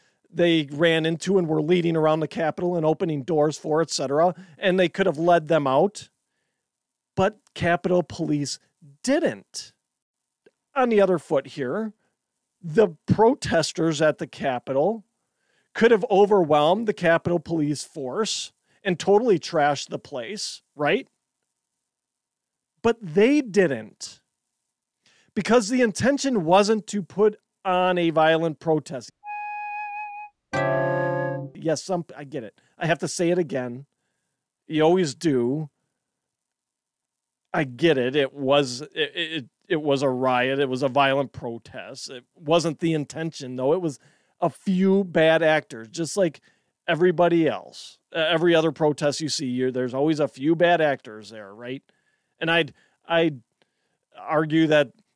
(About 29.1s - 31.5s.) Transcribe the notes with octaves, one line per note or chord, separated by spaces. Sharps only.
G#5
C#3 F3 C#4 D4 G4 C#5 E5